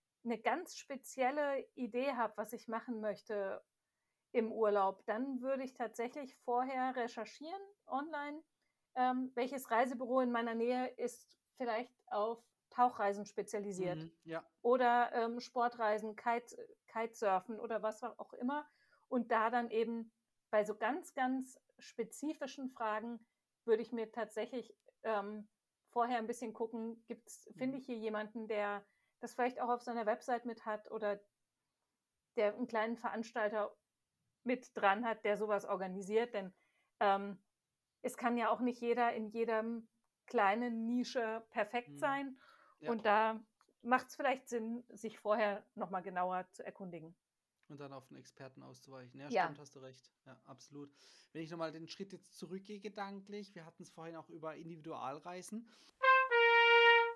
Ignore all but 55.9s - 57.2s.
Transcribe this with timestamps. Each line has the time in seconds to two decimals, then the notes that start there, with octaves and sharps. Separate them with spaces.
56.02 C5
56.31 A#4